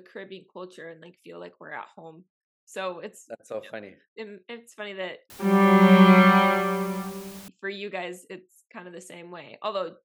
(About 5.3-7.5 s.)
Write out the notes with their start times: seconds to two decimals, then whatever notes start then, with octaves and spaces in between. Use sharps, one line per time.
5.40 F#3 G3